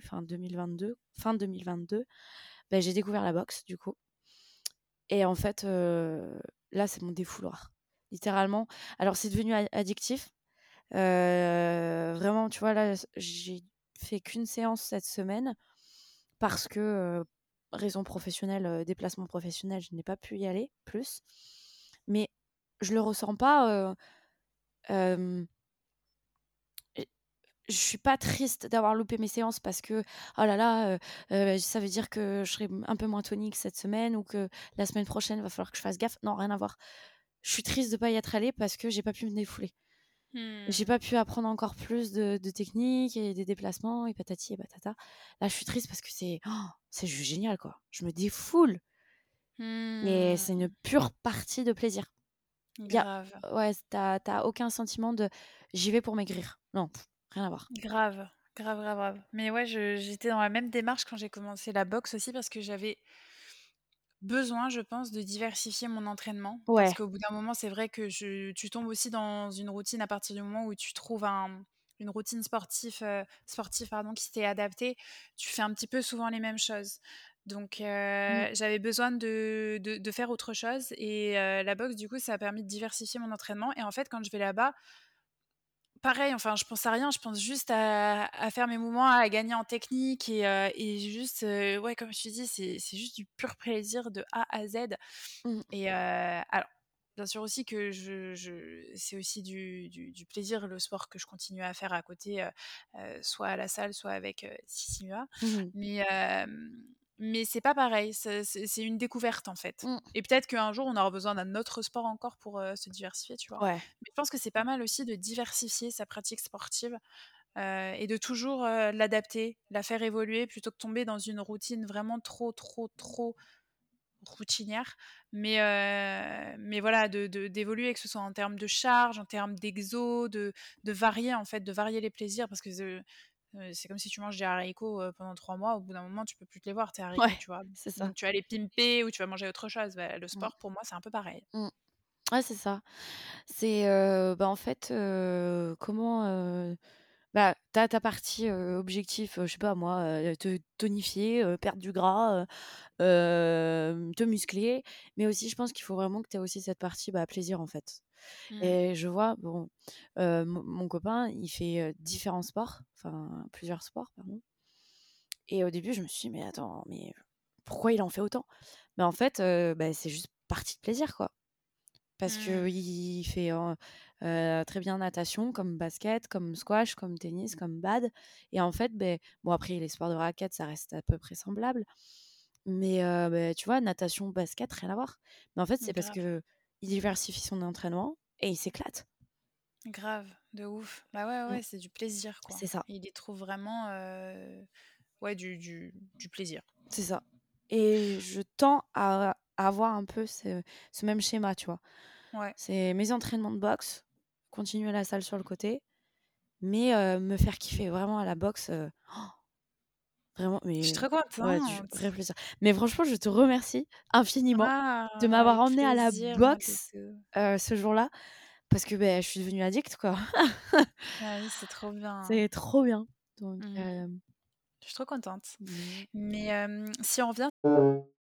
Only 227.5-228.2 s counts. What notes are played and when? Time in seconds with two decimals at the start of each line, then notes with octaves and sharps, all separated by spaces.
227.64 D3
227.76 C#3